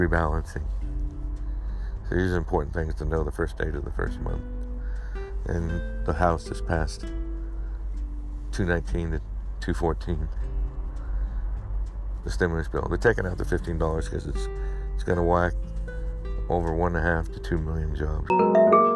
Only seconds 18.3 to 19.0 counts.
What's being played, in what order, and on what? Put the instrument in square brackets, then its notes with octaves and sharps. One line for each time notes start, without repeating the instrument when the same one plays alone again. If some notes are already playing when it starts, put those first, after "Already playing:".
Already playing: [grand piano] F#3 B3 [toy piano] A#5
[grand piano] G#3 [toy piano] A#4
[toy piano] E5
[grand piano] G#3
[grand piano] A#3 [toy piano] G#4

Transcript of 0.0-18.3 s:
rebalancing. So these are important things to know the first date of the first month. And the House has passed 219 to 214 the stimulus bill. They're taking out the fifteen dollars because it's it's going to whack over one and a half to two million jobs